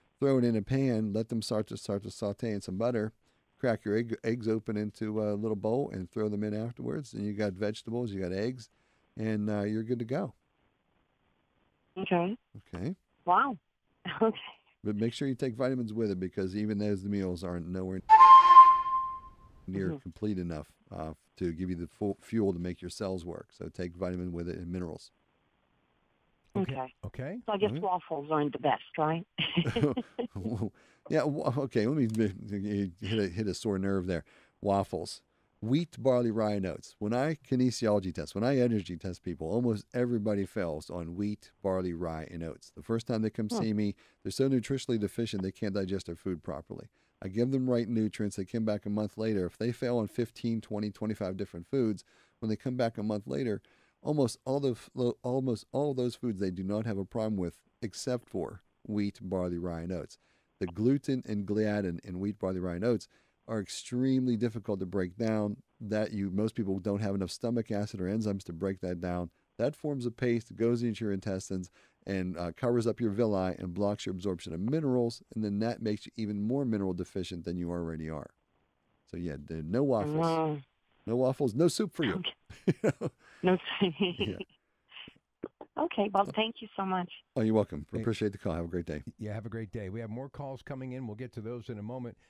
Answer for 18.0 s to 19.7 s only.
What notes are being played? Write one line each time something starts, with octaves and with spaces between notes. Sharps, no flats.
A5
C6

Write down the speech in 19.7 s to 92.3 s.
near complete enough uh, to give you the full fuel to make your cells work. So take vitamin with it and minerals. Okay. Okay. So I guess Mhm. waffles aren't the best, right? yeah. Okay. Let me hit a, hit a sore nerve there. Waffles, wheat, barley, rye, and oats. When I kinesiology test, when I energy test people, almost everybody fails on wheat, barley, rye, and oats. The first time they come see me, they're so nutritionally deficient they can't digest their food properly. I give them right nutrients. They come back a month later. If they fail on 15, 20, 25 different foods, when they come back a month later, almost all the almost all those foods they do not have a problem with, except for wheat, barley, rye, and oats. The gluten and gliadin in wheat, barley, rye, and oats are extremely difficult to break down. That you most people don't have enough stomach acid or enzymes to break that down. That forms a paste, that goes into your intestines, and uh, covers up your villi and blocks your absorption of minerals, and then that makes you even more mineral deficient than you already are. So yeah, no waffles, Wow. no waffles, no soup for you. No. Yeah. Okay. Well, thank you so much. Oh, you're welcome. Appreciate the call. Have a great day. Yeah, have a great day. We have more calls coming in. We'll get to those in a moment.